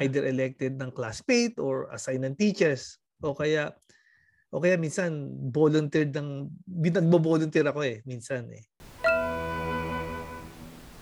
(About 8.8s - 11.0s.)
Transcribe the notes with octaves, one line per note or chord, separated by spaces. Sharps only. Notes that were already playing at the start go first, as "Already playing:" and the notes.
E2 B4 E5 F6 E7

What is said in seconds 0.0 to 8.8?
Uh, either elected ng classmate or assigned ng teachers. O kaya, o kaya minsan volunteer ng nagbo-volunteer ako eh minsan eh.